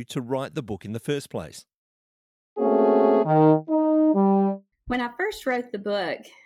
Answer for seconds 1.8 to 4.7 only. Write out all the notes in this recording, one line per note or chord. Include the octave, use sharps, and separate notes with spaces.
A3 A#3 C4 C#4 F#4 G#4
D#3
D#4
G3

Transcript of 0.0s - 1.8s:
to write the book in the first place.